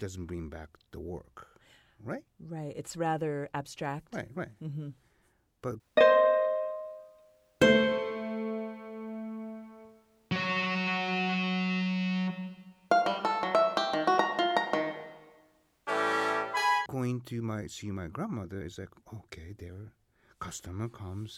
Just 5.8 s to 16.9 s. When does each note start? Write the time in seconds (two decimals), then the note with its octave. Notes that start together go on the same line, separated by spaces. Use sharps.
5.97 C5 D#5
7.61 A3 C5
10.32 F#3 C#5
12.91 F5
13.06 G3
13.25 A4
13.43 F#3
13.55 E5
13.77 G4
13.93 D#3
14.07 F#4
14.19 A#5
14.39 F4
14.57 A#5
14.73 D#3
15.88 A2 E3 G3 C#4 G4 A4
16.54 G#5 B5